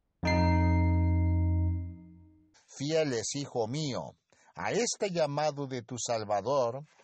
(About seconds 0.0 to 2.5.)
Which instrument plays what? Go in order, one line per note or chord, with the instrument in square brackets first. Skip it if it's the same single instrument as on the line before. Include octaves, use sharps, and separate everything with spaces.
[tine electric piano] F2 D#4 C7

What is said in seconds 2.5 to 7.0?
fieles, hijo mío. A este llamado de tu Salvador